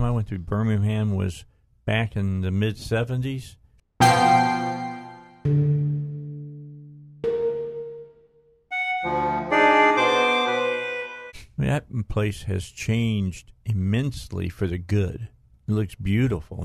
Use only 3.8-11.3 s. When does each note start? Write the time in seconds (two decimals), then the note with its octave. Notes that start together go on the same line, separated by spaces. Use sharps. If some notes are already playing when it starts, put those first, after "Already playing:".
4.00 B2 F3 G5 C7
5.45 D3
7.24 A#4
8.71 F#5
9.03 D2 F3
9.51 D4 D#4 G#4 D5
9.97 B2 C5 D6
10.47 B4